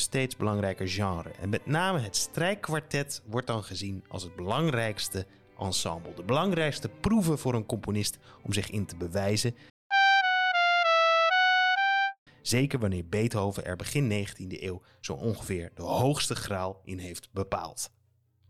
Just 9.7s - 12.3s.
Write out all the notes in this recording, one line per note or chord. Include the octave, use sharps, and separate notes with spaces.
G5
F#5
F5
E5
F#5
G5